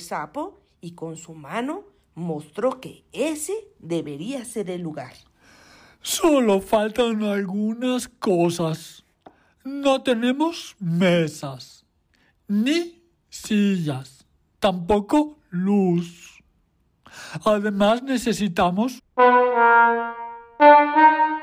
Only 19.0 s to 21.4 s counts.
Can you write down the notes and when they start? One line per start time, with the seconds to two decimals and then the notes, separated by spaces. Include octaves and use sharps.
19.18 B3
19.53 A#3
20.60 D4
20.95 D#4